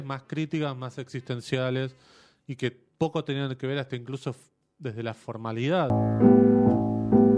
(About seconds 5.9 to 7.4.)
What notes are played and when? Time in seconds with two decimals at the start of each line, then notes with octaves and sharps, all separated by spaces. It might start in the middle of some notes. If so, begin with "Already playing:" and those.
Already playing: A1
6.20 A2 G3 B3
6.66 A1
7.12 A2 G3 B3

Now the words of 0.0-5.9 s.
más críticas, más existenciales y que poco tenían que ver hasta incluso desde la formalidad,